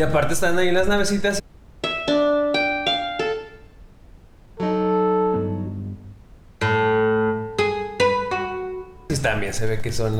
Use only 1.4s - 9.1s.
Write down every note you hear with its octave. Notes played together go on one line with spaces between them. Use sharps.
E5
D4
G5
F5
A4
F#3 D#4 A4
G2 B3
A2
G#4
B4
F#4